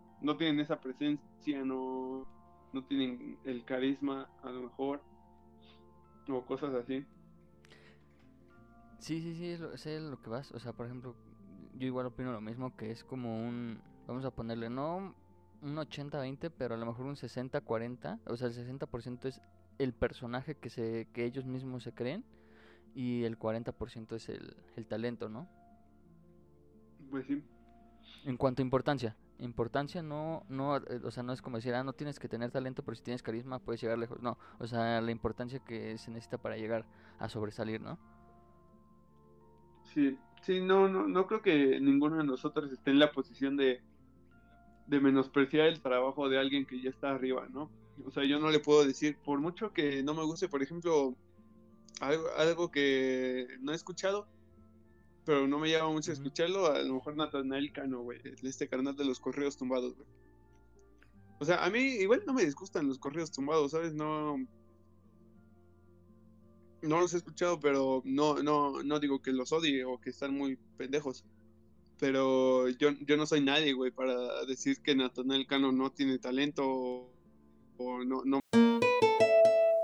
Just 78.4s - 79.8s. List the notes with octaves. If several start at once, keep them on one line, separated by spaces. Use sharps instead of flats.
A#3
B4
A4
E5
E5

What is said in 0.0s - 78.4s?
no tienen esa presencia, no, no tienen el carisma, a lo mejor, o cosas así. Sí, sí, sí, es lo que vas, o sea, por ejemplo, yo igual opino lo mismo, que es como un, vamos a ponerle, no un 80-20, pero a lo mejor un 60-40, o sea, el 60% es el personaje que, se, que ellos mismos se creen y el 40% es el, el talento, ¿no? Pues sí. En cuanto a importancia, importancia no, no, eh, o sea, no es como decir, ah, no tienes que tener talento, pero si tienes carisma puedes llegar lejos. No, o sea, la importancia que se necesita para llegar a sobresalir, ¿no? Sí, Sí, no, no, no creo que ninguno de nosotros esté en la posición de, de menospreciar el trabajo de alguien que ya está arriba, ¿no? O sea, yo no le puedo decir, por mucho que no me guste, por ejemplo, algo, algo que no he escuchado, pero no me llama mucho escucharlo, a lo mejor Natanael Cano, güey, este canal de los correos tumbados, güey. O sea, a mí igual no me disgustan los correos tumbados, ¿sabes? No, no los he escuchado, pero no, no, no digo que los odie o que están muy pendejos. Pero yo, yo no soy nadie, güey, para decir que Nathaniel Cano no tiene talento no, no